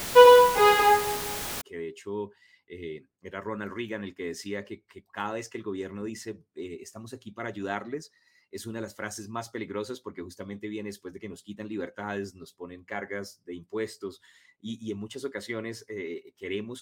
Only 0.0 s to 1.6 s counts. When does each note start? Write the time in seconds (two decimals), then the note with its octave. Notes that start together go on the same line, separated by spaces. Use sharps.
0.16 B4
0.57 G#4